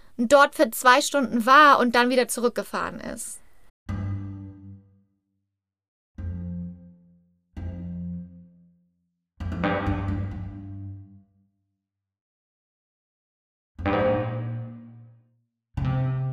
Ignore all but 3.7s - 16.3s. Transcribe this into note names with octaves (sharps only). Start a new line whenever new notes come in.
G2
F2
F2
F2
F2
G2
G2
G2
G2
F2
G2
G#2
A#2
C#3
C3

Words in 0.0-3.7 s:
und dort für zwei Stunden war und dann wieder zurückgefahren ist.